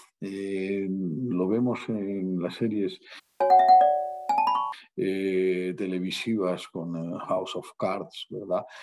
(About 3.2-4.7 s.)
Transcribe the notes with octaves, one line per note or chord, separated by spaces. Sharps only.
F#4 C#5 G#5
F#5
E5
F#5
D5
G#5
A5
B5
C#6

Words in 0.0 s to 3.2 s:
eh, lo vemos en las series